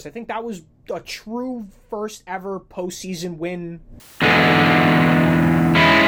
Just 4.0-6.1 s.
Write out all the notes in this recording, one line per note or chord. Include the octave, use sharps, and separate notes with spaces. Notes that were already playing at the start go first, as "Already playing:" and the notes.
E2 D3 G#3
G#3 C#4 E4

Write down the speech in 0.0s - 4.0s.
I think that was a true first ever postseason win